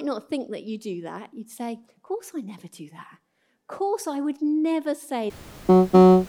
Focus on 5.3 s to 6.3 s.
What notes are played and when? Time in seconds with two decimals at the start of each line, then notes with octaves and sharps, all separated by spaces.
5.69 F#3
5.94 F#3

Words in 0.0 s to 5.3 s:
not think that you do that. You'd say, Of course, I never do that. Of course, I would never say